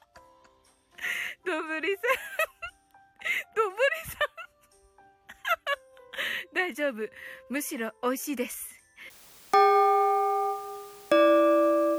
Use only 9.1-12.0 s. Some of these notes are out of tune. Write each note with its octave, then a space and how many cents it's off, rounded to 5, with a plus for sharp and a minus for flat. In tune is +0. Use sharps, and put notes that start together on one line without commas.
G#4 -35 G5 +0 D6 +40
E4 +0 D5 +0 D6 +0